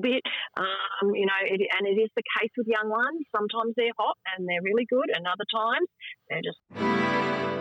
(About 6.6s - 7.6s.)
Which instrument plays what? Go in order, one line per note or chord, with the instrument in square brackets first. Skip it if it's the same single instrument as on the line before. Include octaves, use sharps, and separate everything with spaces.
[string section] G2 C#3 G3 A3 B3 E4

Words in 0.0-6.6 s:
bit, um, you know, it, and it is the case with young ones. Sometimes they're hot and they're really good, and other times they're just